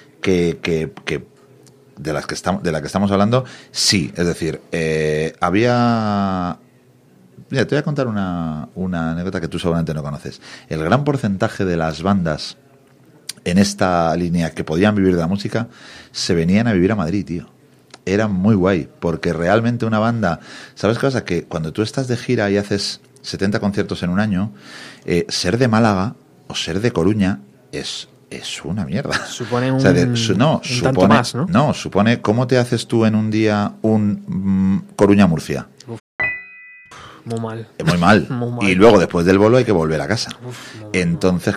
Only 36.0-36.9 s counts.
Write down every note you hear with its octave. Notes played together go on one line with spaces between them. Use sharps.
B6 D#7